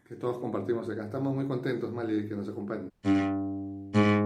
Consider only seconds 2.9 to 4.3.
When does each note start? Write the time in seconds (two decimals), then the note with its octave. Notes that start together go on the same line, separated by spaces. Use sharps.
3.05 G2
3.95 G#2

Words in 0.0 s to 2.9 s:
Que todos compartimos acá. Estamos muy contentos, Mali, de que nos acompañes.